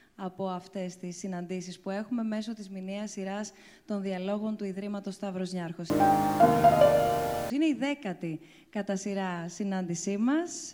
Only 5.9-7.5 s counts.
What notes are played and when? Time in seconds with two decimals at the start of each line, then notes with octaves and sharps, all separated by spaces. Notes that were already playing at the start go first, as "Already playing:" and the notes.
Already playing: G#2 D#3 G#3 D4 F4
6.00 G5
6.40 F1 D#2 D#3 F5
6.64 F5
6.72 D#5
6.81 D5